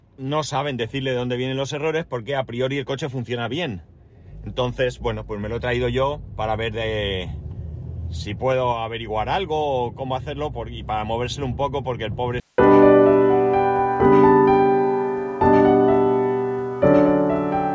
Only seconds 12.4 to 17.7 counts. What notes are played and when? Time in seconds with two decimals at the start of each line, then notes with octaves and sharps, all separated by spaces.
12.58 B2 G3 D4 B4
12.82 D5
13.06 E5
13.30 F#5
13.53 G5
13.76 G5
14.00 C#3 G3 B3 D4 B5
14.23 A5
14.47 G5
15.41 B2 G3 B3 D4 A5
15.65 F#5
15.88 E5
16.82 D3 F#3 C#4 D5
17.06 D5
17.29 E5
17.52 G5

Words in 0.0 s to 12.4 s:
no saben decirle de dónde vienen los errores porque a priori el coche funciona bien. Entonces, bueno, pues me lo he traído yo para ver de si puedo averiguar algo o cómo hacerlo y para movérselo un poco porque el pobre